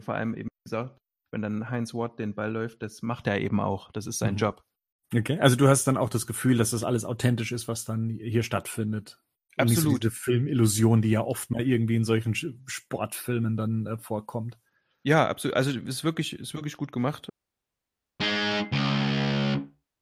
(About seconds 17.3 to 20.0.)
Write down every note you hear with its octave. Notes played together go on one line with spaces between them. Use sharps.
G#3 D#4
C#2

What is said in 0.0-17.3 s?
Vor allem eben, wie gesagt, wenn dann Heinz Ward den Ball läuft, das macht er eben auch. Das ist sein Mhm. Job. Okay, also du hast dann auch das Gefühl, dass das alles authentisch ist, was dann hier stattfindet. Und nicht so diese Filmillusion, die ja oft mal irgendwie in solchen Sportfilmen dann äh, vorkommt. Ja, absolut. Also ist wirklich, ist wirklich gut gemacht.